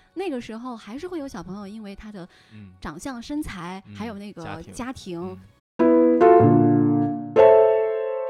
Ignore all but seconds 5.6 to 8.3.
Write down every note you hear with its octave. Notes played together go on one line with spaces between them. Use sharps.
B3 E4
F4 F#4 A4
A#2 D3
A4 C5 C#5 E5 A5